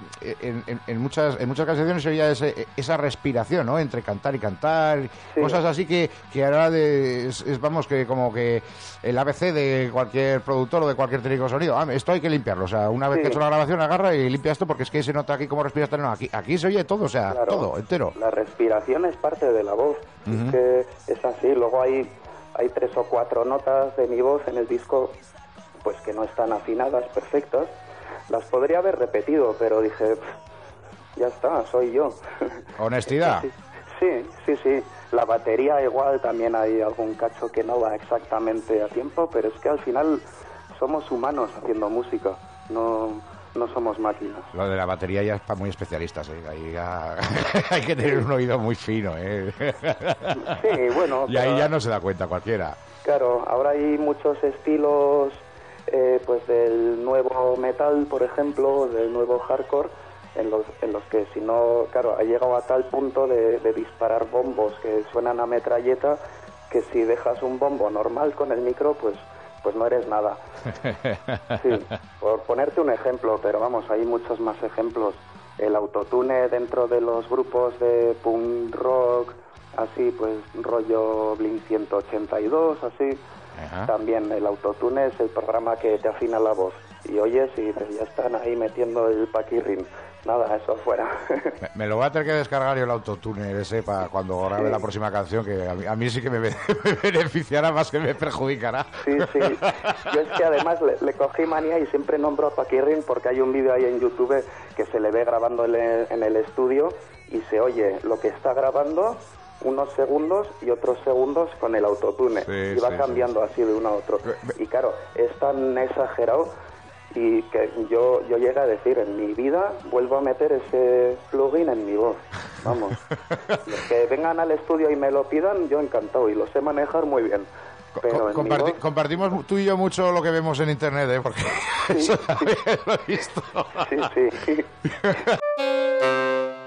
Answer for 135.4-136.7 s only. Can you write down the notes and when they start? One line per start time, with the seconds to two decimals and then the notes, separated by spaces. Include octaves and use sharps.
135.41 D5
135.58 C#4 C5
136.01 C3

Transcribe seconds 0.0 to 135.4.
eh, en, en- en muchas en muchas canciones se oía ese- esa respiración no entre cantar y cantar Sí. cosas así que, que ahora de, es, es, vamos que como que el ABC de cualquier productor o de cualquier técnico de sonido ah, esto hay que limpiarlo o sea una vez Sí. que he hecho la grabación agarra y limpia esto porque es que se nota aquí cómo respiras no, aquí aquí se oye todo o sea Claro. todo entero La respiración es parte de la voz. Es que es así. Luego hay, hay tres o cuatro notas de mi voz en el disco pues que no están afinadas, perfectas. Las podría haber repetido, pero dije, "Pff, ya está, soy yo. honestidad Sí, sí, sí. La batería igual también hay algún cacho que no va exactamente a tiempo, pero es que al final somos humanos haciendo música, no, no somos máquinas. Lo de la batería ya es para muy especialistas, ¿eh? Ahí ya- hay que tener un oído muy fino, ¿eh? Sí, bueno, Y ahí pero- ya no se da cuenta cualquiera. Claro, ahora hay muchos estilos eh, pues del nuevo metal, por ejemplo, del nuevo hardcore, en los, en los que si no, claro, ha llegado a tal punto de, de disparar bombos que suenan a metralleta que si dejas un bombo normal con el micro, pues, pues no eres nada. Sí, por ponerte un ejemplo, pero vamos, hay muchos más ejemplos. El autotune dentro de los grupos de punk rock, así pues rollo Blink 182, así. Ajá. También el autotune es el programa que te afina la voz. Y oyes y dices, ya están ahí metiendo el paquirrin. Nada, eso fuera. Me, me lo voy a tener que descargar yo el autotune ese para cuando grabe Sí. la próxima canción, que a mí, a mí sí que me, be- me beneficiará más que me perjudicará. Sí, sí. Yo es que además le, le cogí manía y siempre nombro a Paquirrin porque hay un vídeo ahí en YouTube que se le ve grabando en el, en el estudio y se oye lo que está grabando unos segundos y otros segundos con el autotune Sí, y va sí, cambiando así de uno a otro. Y claro, es tan exagerado y que yo, yo llegué a decir, en mi vida vuelvo a meter ese plugin en mi voz. Vamos. Los que vengan al estudio y me lo pidan, yo encantado y lo sé manejar muy bien. Co- comparti- compartimos tú y yo mucho lo que vemos en internet, ¿eh? Porque eso también lo he visto. Sí, sí.